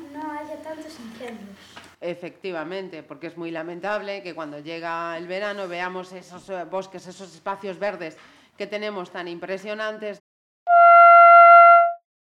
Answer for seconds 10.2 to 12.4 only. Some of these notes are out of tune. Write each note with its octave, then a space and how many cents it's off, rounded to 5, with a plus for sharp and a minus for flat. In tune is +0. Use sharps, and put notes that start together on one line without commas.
F5 -30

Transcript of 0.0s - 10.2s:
no haya tantos incendios. Efectivamente, porque es muy lamentable que cuando llega el verano veamos esos eh, bosques, esos espacios verdes que tenemos tan impresionantes,